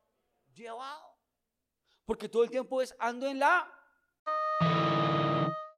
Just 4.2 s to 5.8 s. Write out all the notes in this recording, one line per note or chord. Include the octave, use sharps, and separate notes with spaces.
D#5
D3 E3